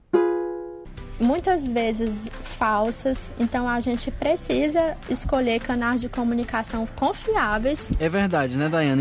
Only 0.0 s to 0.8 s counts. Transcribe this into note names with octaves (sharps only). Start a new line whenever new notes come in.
F4 G#4 B4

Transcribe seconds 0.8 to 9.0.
muitas vezes falsas, então a gente precisa escolher canais de comunicação confiáveis. É verdade, né, Dayana?